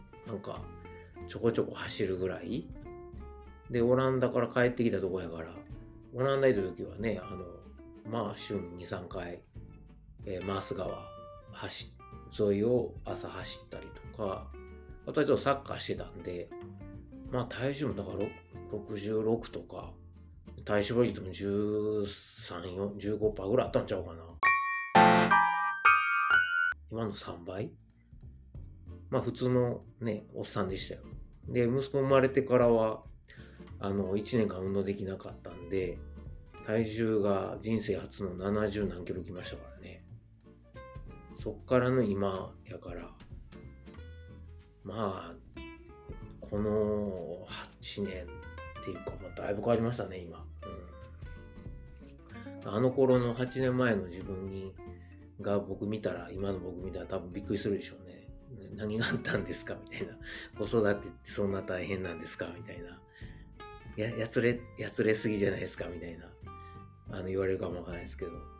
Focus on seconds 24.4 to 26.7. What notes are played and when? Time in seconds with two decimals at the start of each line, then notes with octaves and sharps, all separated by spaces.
24.43 C#6 A#6 D7
24.95 B1 F3 A3 F5 G5 A5
25.31 G#5 A#5 B5 D6 G6
25.85 D6 D#6 F6 G6 C#7 D#7
26.30 F6 F#6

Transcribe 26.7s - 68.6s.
今の3倍 まあ普通のね、おっさんでしたよ。で、息子生まれてからは、あの、1年間運動できなかったんで、体重が人生初の70何キロきましたからね。そっからの今やから、まあ、この 8年っていうか、まあ、だいぶ変わりましたね、今。うん、あの頃の8年前の自分に、が僕見たら、今の僕見たら多分びっくりするでしょうね。何があったんですかみたいな。子育てってそんな大変なんですかみたいな。や、やつれ、やつれすぎじゃないですかみたいな。あの、言われるかもわからないですけど。